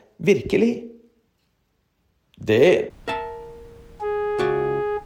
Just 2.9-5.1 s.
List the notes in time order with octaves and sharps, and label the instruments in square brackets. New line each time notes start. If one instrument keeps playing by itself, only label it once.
[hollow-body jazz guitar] A#4 E5 A5
[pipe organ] G#4
[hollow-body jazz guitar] C#2 F#4 D5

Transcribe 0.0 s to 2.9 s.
virkelig. Det,